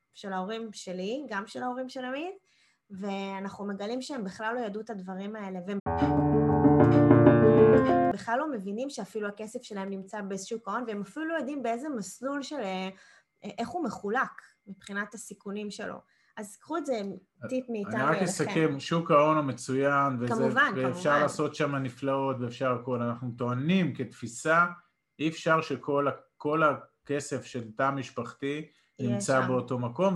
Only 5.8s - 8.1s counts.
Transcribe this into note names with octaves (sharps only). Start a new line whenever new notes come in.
E2
D3
D3
A3
E2
D3
A#2
D4
A#2
A#2
A3
A3
C4
F4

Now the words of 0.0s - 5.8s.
של ההורים שלי, גם של ההורים של עמית, ואנחנו מגלים שהם בכלל לא ידעו את הדברים האלה, והם